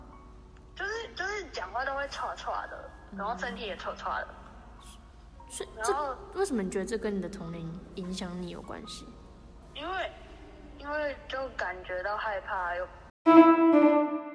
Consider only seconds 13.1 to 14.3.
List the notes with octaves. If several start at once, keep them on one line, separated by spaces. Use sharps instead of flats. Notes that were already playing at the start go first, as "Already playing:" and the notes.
E4
D4